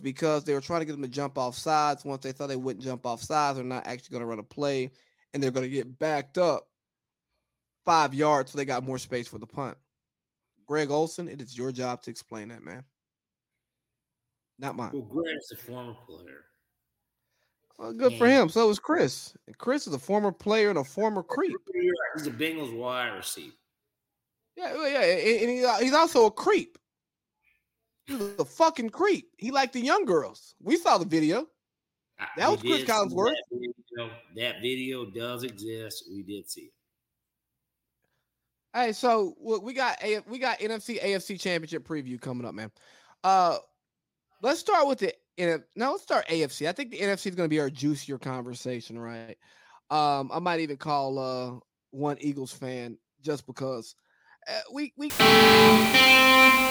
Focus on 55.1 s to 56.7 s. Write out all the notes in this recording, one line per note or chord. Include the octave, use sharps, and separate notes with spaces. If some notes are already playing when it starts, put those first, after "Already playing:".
A3 G4
C4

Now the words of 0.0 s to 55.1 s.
because they were trying to get them to jump off sides. Once they thought they wouldn't jump off sides, they're not actually going to run a play, and they're going to get backed up five yards, so they got more space for the punt. Greg Olsen, it is your job to explain that, man. Not mine. Well, Greg is a former player. Well, good and for him. So is Chris. And Chris is a former player and a former creep. He's a Bengals wide receiver. Yeah, yeah, and he's also a creep. He's a fucking creep. He liked the young girls. We saw the video. That was Chris Collinsworth. That video. that video does exist. We did see it. Hey, so we got a we got NFC AFC Championship preview coming up, man. Uh, let's start with the now. Let's start AFC. I think the NFC is going to be our juicier conversation, right? Um, I might even call uh one Eagles fan just because uh, we we